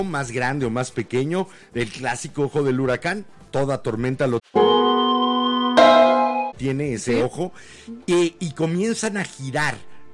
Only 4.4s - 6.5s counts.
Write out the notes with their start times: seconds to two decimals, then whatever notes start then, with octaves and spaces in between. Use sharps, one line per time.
4.55 B3 F#4 G#4 A#4 C6
5.77 C5 E5 F5 G#5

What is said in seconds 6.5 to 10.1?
tiene ese Sí. ojo, y comienzan a girar.